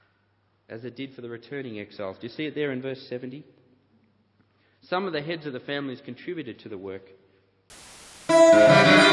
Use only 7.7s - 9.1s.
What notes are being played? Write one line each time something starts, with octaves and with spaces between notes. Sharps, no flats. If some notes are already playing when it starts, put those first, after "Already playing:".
E4
G#2
C#3 E3 G3
G2 F#3 C#4
F4 G4 D#5